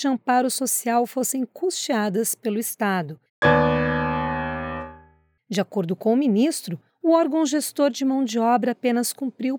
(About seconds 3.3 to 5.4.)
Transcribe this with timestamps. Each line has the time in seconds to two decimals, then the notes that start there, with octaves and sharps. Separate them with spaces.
3.42 D#2 B3 D5 G#6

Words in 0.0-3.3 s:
de amparo social fossem custeadas pelo Estado.